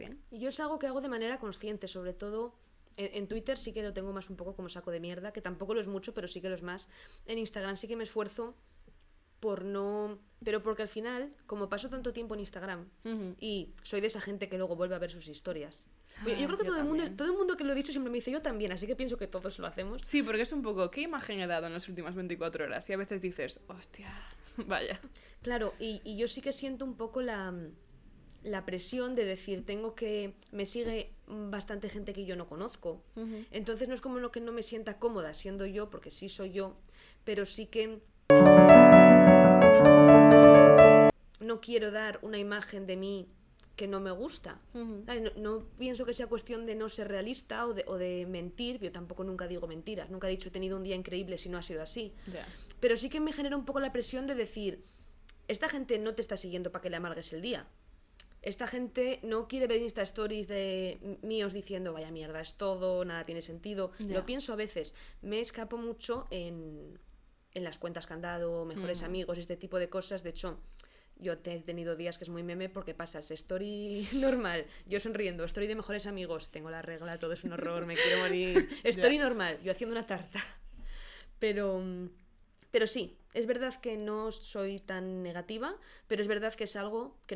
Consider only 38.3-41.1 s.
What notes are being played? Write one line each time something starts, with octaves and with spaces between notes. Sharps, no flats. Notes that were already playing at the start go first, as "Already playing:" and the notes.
Already playing: D3 C#5
F#3
D5
F#3
E5
B3
F#3 E5
B3
F#3 C#5
F#3
A3 C#5
D3
D5
D3
E5
A3
A3 D5
D5
D3
C#5
D3
E5
A3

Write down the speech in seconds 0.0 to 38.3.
bien. Yo es algo que hago de manera consciente, sobre todo en, en Twitter sí que lo tengo más un poco como saco de mierda, que tampoco lo es mucho, pero sí que lo es más. En Instagram sí que me esfuerzo por no... Pero porque al final, como paso tanto tiempo en Instagram y soy de esa gente que luego vuelve a ver sus historias. Yo- Ah, yo creo que yo todo el, mundo, todo el mundo que lo he dicho siempre me dice yo también, así que pienso que todos lo hacemos. Sí, porque es un poco, ¿qué imagen he dado en las últimas 24 horas? Y a veces dices, hostia, vaya. Claro, y, y yo sí que siento un poco la, la presión de decir, tengo que. Me sigue bastante gente que yo no conozco. Entonces no es como lo que no me sienta cómoda siendo yo, porque sí soy yo, pero sí que